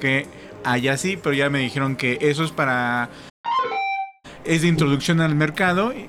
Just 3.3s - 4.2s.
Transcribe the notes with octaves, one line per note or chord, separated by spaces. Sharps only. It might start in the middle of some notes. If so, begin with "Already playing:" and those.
A#5
C6
B4
A4
G5